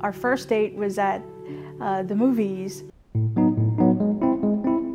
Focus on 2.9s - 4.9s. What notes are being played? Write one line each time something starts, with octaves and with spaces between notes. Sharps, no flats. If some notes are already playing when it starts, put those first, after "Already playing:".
A2
F#3 B3 D#4
A2
F#3 B3 D#4
G#3
C4 E4
G#3
C4 E4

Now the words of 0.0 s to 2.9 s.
Our first date was at uh, the movies.